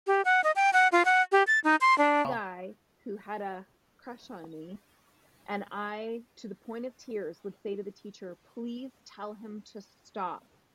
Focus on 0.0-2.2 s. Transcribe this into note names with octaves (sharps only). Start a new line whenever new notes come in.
G4
F#5
D#5
G5
F#5
F4
F#5
G4
A6
D#4
C6
D4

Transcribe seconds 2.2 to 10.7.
a guy who had a crush on me. And I, to the point of tears, would say to the teacher, please tell him to stop.